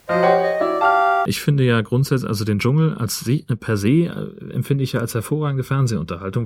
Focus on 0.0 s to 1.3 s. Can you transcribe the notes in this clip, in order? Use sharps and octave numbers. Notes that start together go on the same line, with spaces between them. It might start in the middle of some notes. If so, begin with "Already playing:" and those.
F3 F#3 C5 D#5
G4 C#5 F#5
D#5
F#3 E4 D5
G4 F5 A5 F6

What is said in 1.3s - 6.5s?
Ich finde ja grundsätzlich, also den Dschungel als per se äh, empfinde ich ja als hervorragende Fernsehunterhaltung.